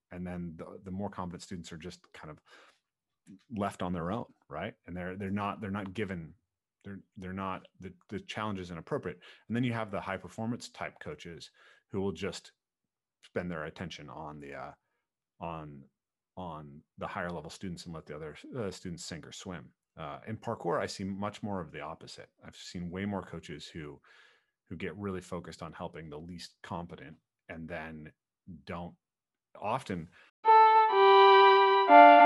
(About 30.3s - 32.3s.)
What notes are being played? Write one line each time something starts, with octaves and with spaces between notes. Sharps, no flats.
A4
G4 B5
D4 F5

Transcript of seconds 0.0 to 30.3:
And then the, the more competent students are just kind of left on their own right? And they're they're not they're not given they're they're not the, the challenge is inappropriate and then you have the high performance type coaches who will just spend their attention on the uh, on on the higher level students and let the other uh, students sink or swim. Uh, in parkour i see much more of the opposite. I've seen way more coaches who who get really focused on helping the least competent and then don't often